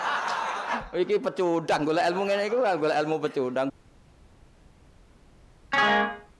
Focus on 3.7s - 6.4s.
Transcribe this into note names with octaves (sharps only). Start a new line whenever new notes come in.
G#3 A#3 C#4 G#4